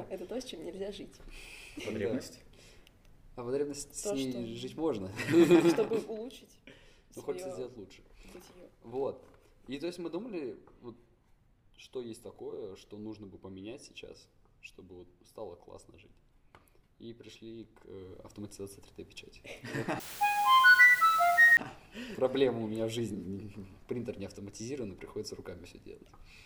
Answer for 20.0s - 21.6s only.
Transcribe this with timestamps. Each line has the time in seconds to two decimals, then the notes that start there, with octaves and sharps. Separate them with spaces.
20.21 G#5
20.45 C6
20.64 F#6
20.79 B6
21.01 E6
21.20 F5
21.37 A#6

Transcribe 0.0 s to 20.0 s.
Проблема— это то, с чем нельзя жить. Потребность. А потребность с ней что- жить можно, Чтобы улучшить но хочется сделать лучше. бытие. Вот. И то есть мы думали, вот, что есть такое, что нужно бы поменять сейчас, чтобы вот стало классно жить. И пришли к э, автоматизации 3D-печати.